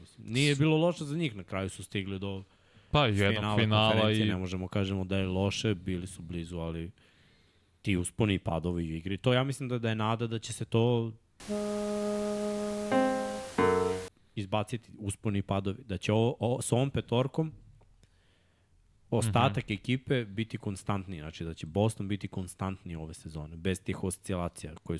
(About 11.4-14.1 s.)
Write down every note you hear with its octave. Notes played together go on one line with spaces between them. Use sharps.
G#3
C4
F#2 A4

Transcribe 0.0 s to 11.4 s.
Mislim. Nije bilo loše za njih, na kraju su stigli do Pa jednog finala, finala i ne možemo kažemo da je loše, bili su blizu, ali ti usponi i padovi u igri. To ja mislim da, da je nada da će se to